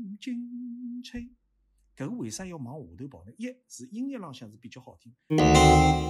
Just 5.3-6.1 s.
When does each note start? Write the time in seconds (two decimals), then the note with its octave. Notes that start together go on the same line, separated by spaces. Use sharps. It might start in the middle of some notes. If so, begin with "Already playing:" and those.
Already playing: D#3
5.38 D2
5.55 C4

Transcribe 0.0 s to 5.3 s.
金钗。搿个为啥要往下头跑呢？一是音乐浪向是比较好听，